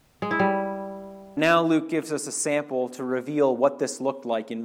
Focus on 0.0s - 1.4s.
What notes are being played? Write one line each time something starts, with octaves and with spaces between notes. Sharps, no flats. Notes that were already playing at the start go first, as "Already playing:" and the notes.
G#3
E4
G3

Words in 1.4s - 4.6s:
now Luke gives us a sample to reveal what this looked like in